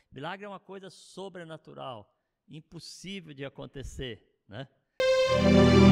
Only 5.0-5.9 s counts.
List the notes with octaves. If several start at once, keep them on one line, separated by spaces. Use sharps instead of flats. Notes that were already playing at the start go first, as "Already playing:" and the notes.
Already playing: C5
E2 B2 G3 D5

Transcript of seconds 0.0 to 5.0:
Milagre é uma coisa sobrenatural, impossível de acontecer, né?